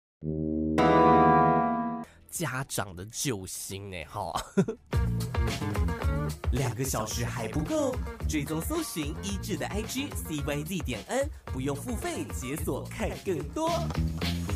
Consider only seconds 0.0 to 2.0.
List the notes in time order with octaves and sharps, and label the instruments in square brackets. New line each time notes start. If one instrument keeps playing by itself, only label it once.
[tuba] D#2
[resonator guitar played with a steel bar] E3 G#3 B3 [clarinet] A#3